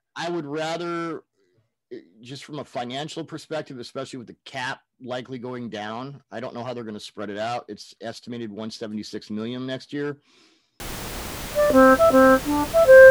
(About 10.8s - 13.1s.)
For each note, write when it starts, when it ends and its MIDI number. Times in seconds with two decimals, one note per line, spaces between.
11.56 11.70 74
11.72 11.94 60
11.98 12.09 76
12.12 12.34 60
12.46 12.63 62
12.73 12.86 76
12.87 13.08 72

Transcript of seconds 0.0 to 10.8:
I would rather, just from a financial perspective, especially with the cap likely going down. I don't know how they're going to spread it out. It's estimated 176 million next year.